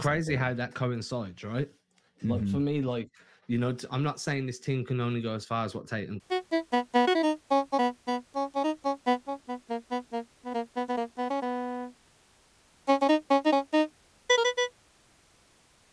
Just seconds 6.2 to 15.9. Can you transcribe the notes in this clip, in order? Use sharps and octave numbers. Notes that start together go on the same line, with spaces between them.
F#4
E4
B3
B3
F#4
E4
D#4
C#4
C#4
B3
B3
C#4
C#4
D#4
C#4
B3
C#4
B3
A#3
B3
A#3
B3
A#3
B3
B3
A#3
B3
C#4
B3
C#4
C#4
D#4
C#4
D#4
C#4
D#4
B4
A#4
B4
B4